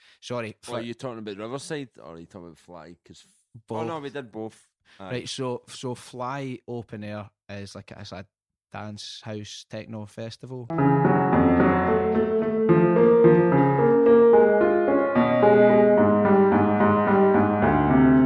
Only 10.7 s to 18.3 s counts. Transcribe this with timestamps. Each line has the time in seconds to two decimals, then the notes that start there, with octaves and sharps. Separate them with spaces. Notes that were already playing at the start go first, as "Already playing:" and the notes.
Already playing: E3
10.78 C#3
11.05 F#3
11.33 F2
11.60 F#3
11.88 A3
12.15 A3
12.42 A3
12.69 F3
12.96 A#3
13.24 F3
13.52 C#3
13.79 A#3
14.06 A#3
14.33 G#3
14.61 F4
14.88 C#4
15.15 B2
15.42 G#3
15.70 G#3
15.98 G#2
16.25 G3
16.52 G#2
16.80 G#2
17.07 G3
17.34 G#2
17.62 D2
17.90 C3